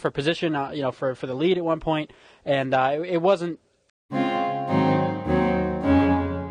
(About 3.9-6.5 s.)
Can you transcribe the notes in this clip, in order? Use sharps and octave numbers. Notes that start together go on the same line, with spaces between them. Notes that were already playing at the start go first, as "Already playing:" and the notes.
C#3 G#3 C4 F4
G#2 D#3 F#3 C4 D#4
D#2 D#3 F#3 C4 D#4
F2 C#3 G#3 C#4